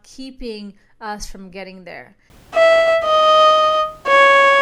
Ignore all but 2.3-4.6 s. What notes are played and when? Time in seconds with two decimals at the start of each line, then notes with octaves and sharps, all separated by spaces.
2.55 E5
3.05 D#5
4.07 C#5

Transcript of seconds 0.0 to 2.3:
keeping us from getting there?